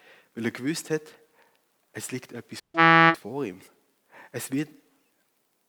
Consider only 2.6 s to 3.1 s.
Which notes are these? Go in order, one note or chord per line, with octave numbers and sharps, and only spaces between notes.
E3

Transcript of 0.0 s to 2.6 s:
weil er gewusst hat, es liegt etwas